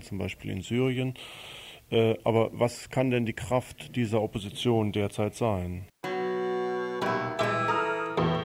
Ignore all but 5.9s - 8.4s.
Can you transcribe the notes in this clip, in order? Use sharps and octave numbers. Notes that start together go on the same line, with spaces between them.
B2 F#3
D#2 B2 G3 E5
E3 G3 G#3 G4 E5
A4 A#5 D#6 F6
E2 A2